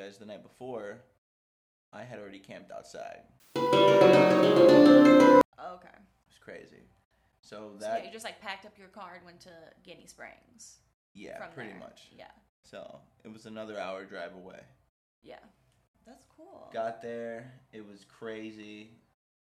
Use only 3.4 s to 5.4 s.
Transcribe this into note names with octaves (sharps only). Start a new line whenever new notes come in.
B4
G3
A#4
F#3
D#4
C#5
G#3
F3
D4
C4
C5
B4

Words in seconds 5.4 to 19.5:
Oh, okay. It was crazy. So So that yeah, you just like packed up your car and went to Ginnie Springs. yeah, pretty there. much. Yeah. So it was another hour drive away. Yeah. That's cool. Got there, it was crazy.